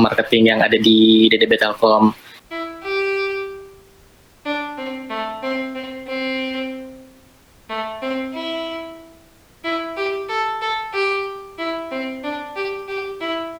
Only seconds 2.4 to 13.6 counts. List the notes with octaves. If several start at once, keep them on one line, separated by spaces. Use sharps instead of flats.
E4
G4
D4
C4
A3
C4
C4
C4
A3
C4
E4
E4
G4
A4
A4
G4
E4
C4
D4
G4
G4
E4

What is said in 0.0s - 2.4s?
marketing yang ada di DDB Telkom